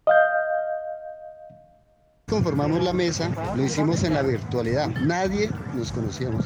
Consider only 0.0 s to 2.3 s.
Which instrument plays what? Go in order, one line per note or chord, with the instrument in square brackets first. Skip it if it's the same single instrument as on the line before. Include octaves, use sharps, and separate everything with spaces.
[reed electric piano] D#5 F5 G6